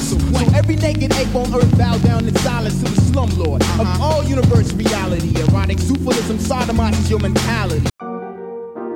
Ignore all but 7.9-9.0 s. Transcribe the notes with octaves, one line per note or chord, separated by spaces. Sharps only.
F#3 A#3 F#5 D6
G4
A#4
A#3 D#4 F4 G4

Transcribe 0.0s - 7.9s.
So every naked ape on earth bow down in silence to the slumlord of all universe reality. Erotic superlism sodomizes your mentality.